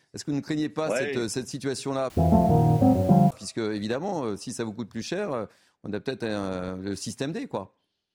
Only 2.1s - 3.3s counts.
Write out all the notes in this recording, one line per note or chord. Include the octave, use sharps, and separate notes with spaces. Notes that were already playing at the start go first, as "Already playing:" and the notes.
F2 E3
C2 F3 A3
A#1 F#2 A#2 D#3
G#2 F#3 B3 C4
F#2
D3 F3 G3